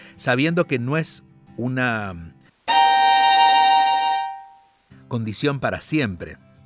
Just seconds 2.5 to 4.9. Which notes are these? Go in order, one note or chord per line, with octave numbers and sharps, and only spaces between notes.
G5 A#5